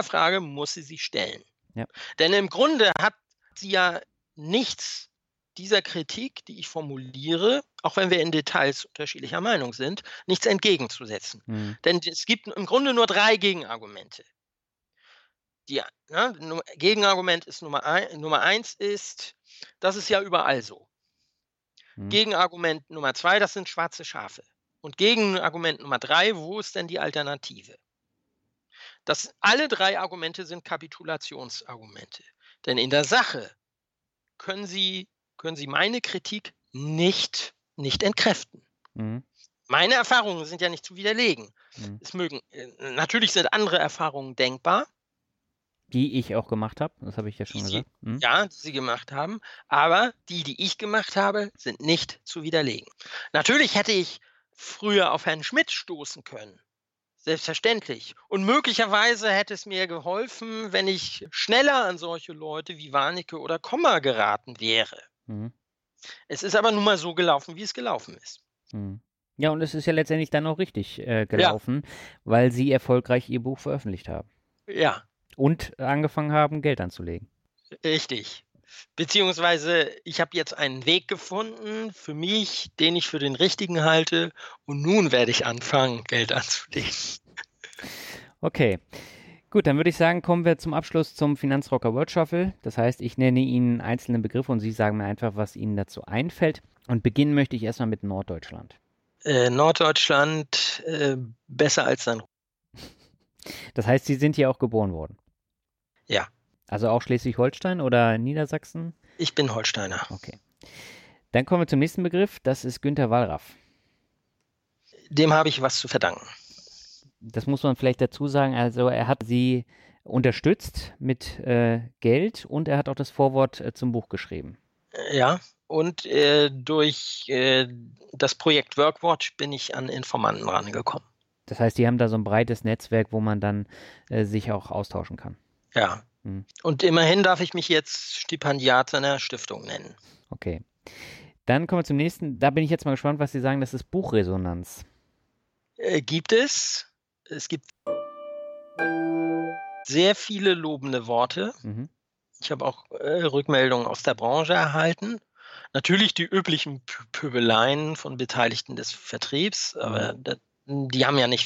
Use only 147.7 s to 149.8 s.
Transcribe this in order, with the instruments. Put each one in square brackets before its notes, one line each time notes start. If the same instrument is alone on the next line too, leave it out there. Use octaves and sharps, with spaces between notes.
[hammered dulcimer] D5
[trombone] E3 [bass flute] B4 [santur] G5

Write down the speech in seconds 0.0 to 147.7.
Frage muss sie sich stellen. Ja. Denn im Grunde hat sie ja nichts dieser Kritik, die ich formuliere, auch wenn wir in Details unterschiedlicher Meinung sind, nichts entgegenzusetzen. Mhm. Denn es gibt im Grunde nur drei Gegenargumente. Die, ne, Gegenargument ist Nummer, ein, Nummer eins ist, das ist ja überall so. Mhm. Gegenargument Nummer zwei, das sind schwarze Schafe. Und Gegenargument Nummer drei, wo ist denn die Alternative? Das, alle drei Argumente sind Kapitulationsargumente. Denn in der Sache können Sie, können Sie meine Kritik nicht, nicht entkräften. Mhm. Meine Erfahrungen sind ja nicht zu widerlegen. Mhm. Es mögen, äh, natürlich sind andere Erfahrungen denkbar. Die ich auch gemacht habe, das habe ich ja schon die gesagt. Mhm. Ja, die Sie gemacht haben. Aber die, die ich gemacht habe, sind nicht zu widerlegen. Natürlich hätte ich früher auf Herrn Schmidt stoßen können. Selbstverständlich. Und möglicherweise hätte es mir geholfen, wenn ich schneller an solche Leute wie Warnecke oder Komma geraten wäre. Mhm. Es ist aber nun mal so gelaufen, wie es gelaufen ist. Mhm. Ja, und es ist ja letztendlich dann auch richtig äh, gelaufen, ja. weil sie erfolgreich ihr Buch veröffentlicht haben. Ja. Und angefangen haben, Geld anzulegen. Richtig. Beziehungsweise ich habe jetzt einen Weg gefunden für mich, den ich für den richtigen halte und nun werde ich anfangen, Geld anzulegen. Okay. Gut, dann würde ich sagen, kommen wir zum Abschluss zum Finanzrocker World Shuffle. Das heißt, ich nenne Ihnen einzelne Begriffe und Sie sagen mir einfach, was Ihnen dazu einfällt. Und beginnen möchte ich erstmal mit Norddeutschland. Äh, Norddeutschland äh, besser als sein. Das heißt, Sie sind hier auch geboren worden? Ja. Also auch Schleswig-Holstein oder Niedersachsen? Ich bin Holsteiner. Okay. Dann kommen wir zum nächsten Begriff. Das ist Günter Wallraff. Dem habe ich was zu verdanken. Das muss man vielleicht dazu sagen. Also er hat sie unterstützt mit äh, Geld und er hat auch das Vorwort äh, zum Buch geschrieben. Ja, und äh, durch äh, das Projekt Workwatch bin ich an Informanten rangekommen. Das heißt, die haben da so ein breites Netzwerk, wo man dann äh, sich auch austauschen kann. Ja, hm. Und immerhin darf ich mich jetzt Stipendiat einer Stiftung nennen. Okay. Dann kommen wir zum nächsten. Da bin ich jetzt mal gespannt, was Sie sagen. Das ist Buchresonanz. Äh, gibt es. Es gibt